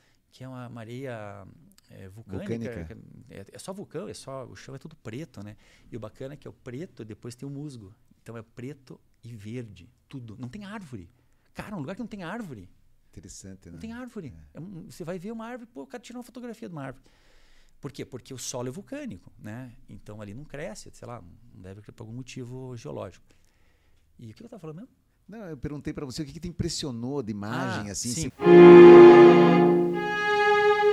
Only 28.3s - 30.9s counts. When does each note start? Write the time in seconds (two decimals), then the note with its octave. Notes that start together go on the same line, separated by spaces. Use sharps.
28.42 D3 F3 B3 F4 G#4
29.95 G#4